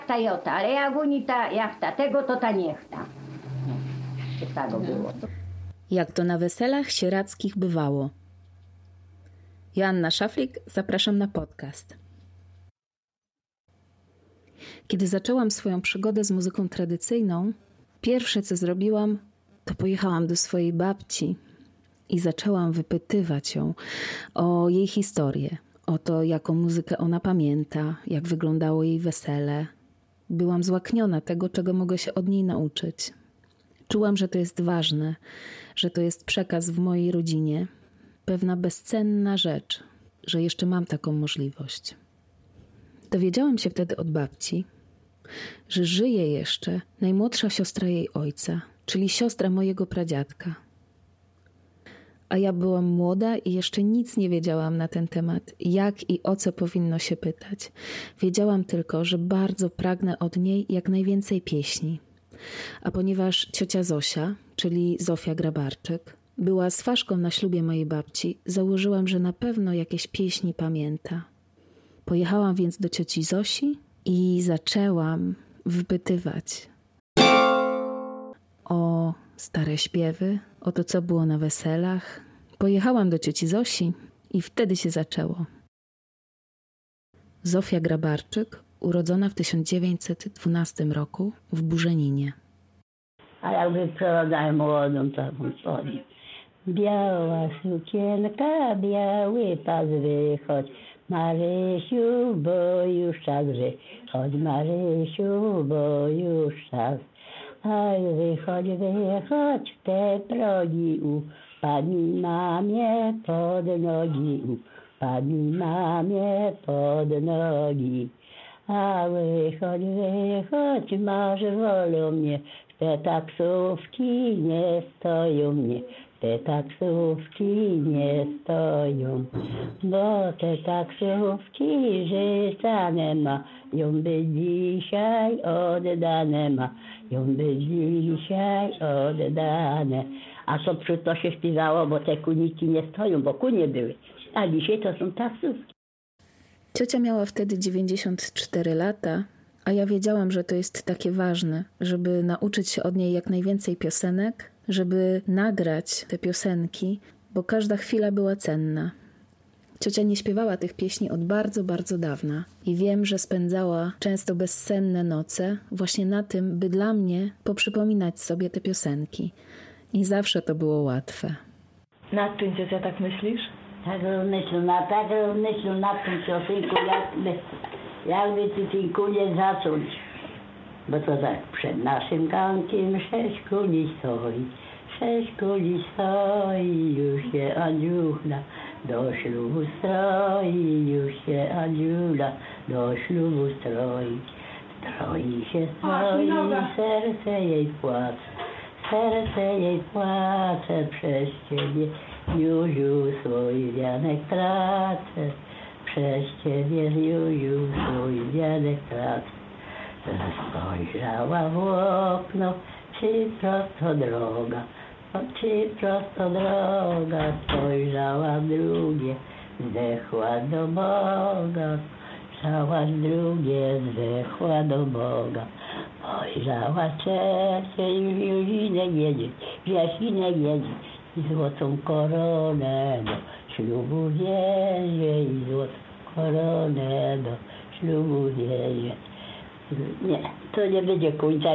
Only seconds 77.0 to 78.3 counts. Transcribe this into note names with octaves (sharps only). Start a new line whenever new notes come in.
A3 C4 F5 D6